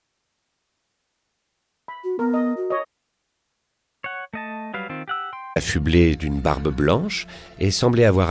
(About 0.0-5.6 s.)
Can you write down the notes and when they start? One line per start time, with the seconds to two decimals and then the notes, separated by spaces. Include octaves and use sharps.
1.88 B5
2.04 F#4
2.19 B3 A#4
2.34 D#5
2.57 F#4
2.70 C#5 D#5
4.04 C#5 F#5
4.33 A3 D#5 A5
4.74 F#3 G3 B4 F5
4.89 D#3 C4 F4
5.08 G4 F#5 E6
5.33 G5 C6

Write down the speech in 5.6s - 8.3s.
affublé d'une barbe blanche et semblait avoir